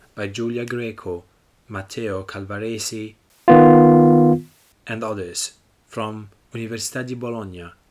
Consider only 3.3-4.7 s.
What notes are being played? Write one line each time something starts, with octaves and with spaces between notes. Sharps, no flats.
D#3 B3 F4